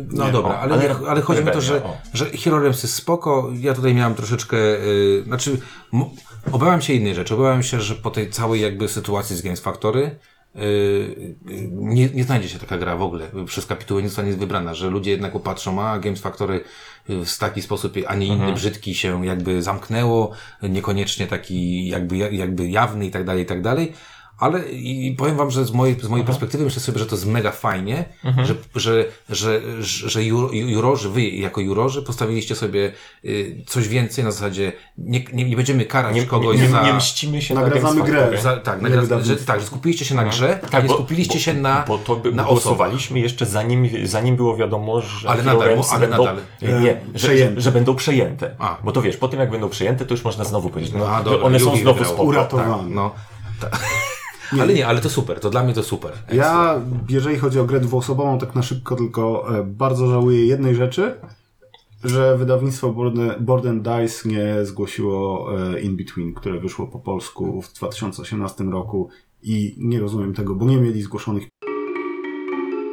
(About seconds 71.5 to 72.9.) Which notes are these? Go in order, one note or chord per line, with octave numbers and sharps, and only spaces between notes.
G#4
D4 F#4
F4
D4 F#4
D4 F#4
F#4
C#4 F4
G#4